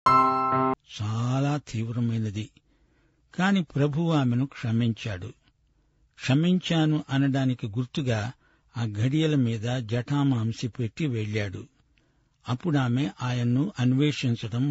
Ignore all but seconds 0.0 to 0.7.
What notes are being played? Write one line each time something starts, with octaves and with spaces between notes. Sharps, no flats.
C3 C6 E6
C3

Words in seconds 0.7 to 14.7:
చాలా తీవ్రమైనది. కాని ప్రభు ఆమెను క్షమించాడు. క్షమించాను అనడానికి గుర్తుగా ఆ ఘడియల మీద జటామాంసి పెట్టి వెళ్ళాడు. అప్పుడామె ఆయన్ను అన్వేషించడం